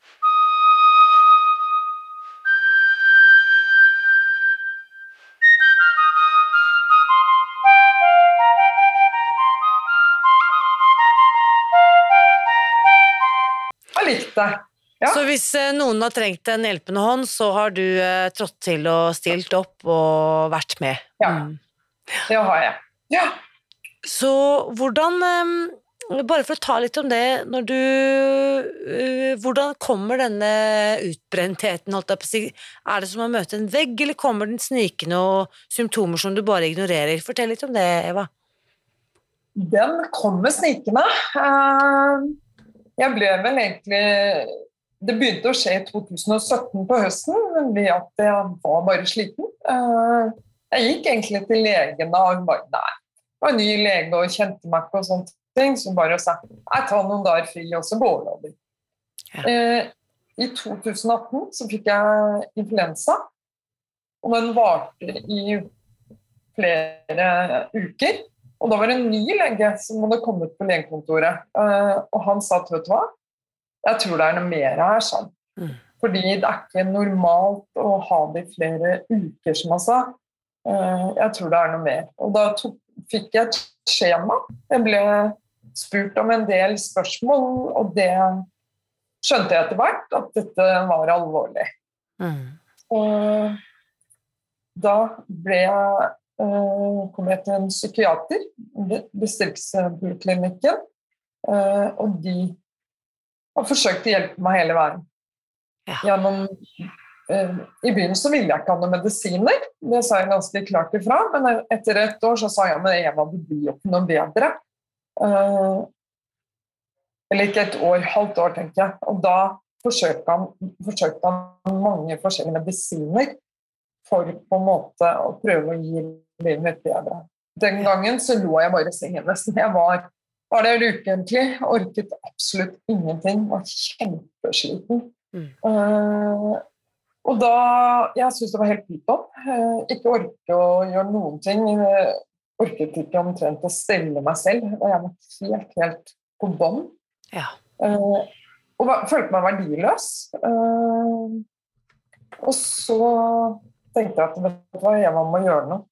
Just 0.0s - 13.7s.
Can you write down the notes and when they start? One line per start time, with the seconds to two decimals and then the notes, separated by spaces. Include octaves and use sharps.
0.23 D#6
2.45 G6
5.42 A#6
5.60 G6
5.79 F6
5.97 D#6
6.15 D#6
6.53 F6
6.90 D#6
7.09 C6
7.27 C6
7.64 G5
8.01 F5
8.39 A#5
8.57 G5
8.76 G5
8.94 G5
9.13 A#5
9.37 C6
9.61 D#6
9.87 F6
10.24 C6
10.41 F6
10.51 D#6
10.61 C6
10.80 C6
10.98 A#5
11.17 C6
11.34 A#5
11.72 F5
12.10 G5
12.46 A#5
12.84 G5
13.21 C6